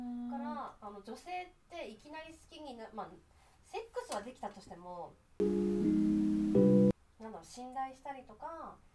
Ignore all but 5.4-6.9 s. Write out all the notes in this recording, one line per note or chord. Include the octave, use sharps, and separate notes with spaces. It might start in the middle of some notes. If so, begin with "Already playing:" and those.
Already playing: G3 D4 F4 G#4
F3 G#3 B3 D#4
C3 G3 D4 F4 G4 B4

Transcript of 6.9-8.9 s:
なんだろう信頼したりとか